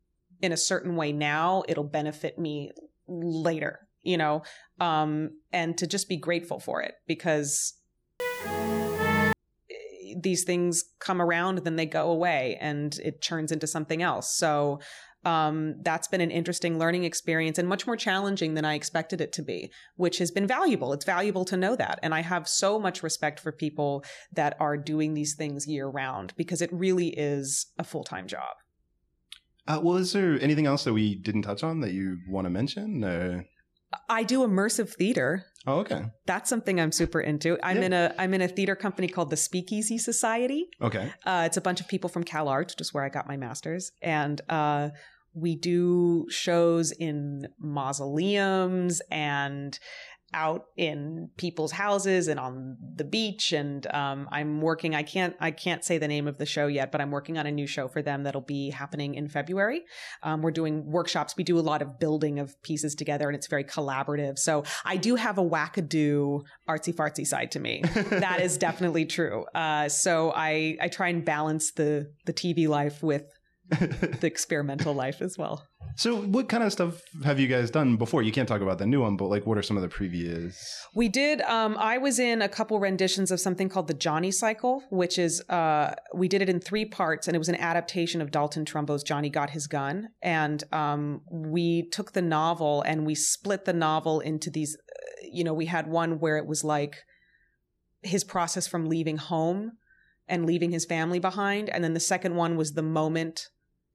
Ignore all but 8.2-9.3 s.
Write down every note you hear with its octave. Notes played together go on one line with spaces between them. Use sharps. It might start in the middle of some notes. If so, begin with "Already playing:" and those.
Already playing: B4
F#2 E3 A3 G#4
F#2 D#3 G#3 A4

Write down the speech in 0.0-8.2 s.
in a certain way now, it'll benefit me later, you know, um, and to just be grateful for it because